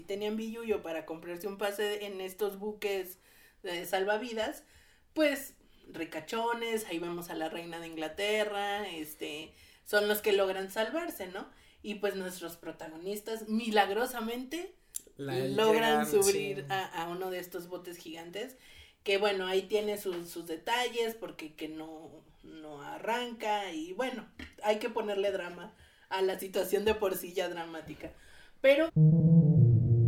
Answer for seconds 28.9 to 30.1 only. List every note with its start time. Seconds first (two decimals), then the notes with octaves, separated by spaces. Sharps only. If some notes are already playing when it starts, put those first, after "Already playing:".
28.96 D#3
29.12 E3
29.20 D#3
29.27 E3
29.42 D3
29.57 A#2
29.72 A2
29.83 A2
29.87 A#2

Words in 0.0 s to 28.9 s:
tenían billuyo para comprarse un pase en estos buques de salvavidas, pues ricachones, ahí vemos a la reina de Inglaterra, este, son los que logran salvarse, ¿no? Y pues nuestros protagonistas milagrosamente La- logran subir sí. a, a uno de estos botes gigantes que bueno ahí tiene sus, sus detalles porque que no no arranca y bueno hay que ponerle drama a la situación de por sí ya dramática pero